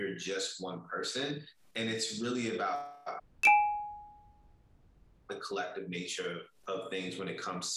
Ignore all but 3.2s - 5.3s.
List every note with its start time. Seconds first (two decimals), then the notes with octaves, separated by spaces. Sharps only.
3.43 G#5 D7 E7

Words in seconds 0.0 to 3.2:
you're just one person. And it's really about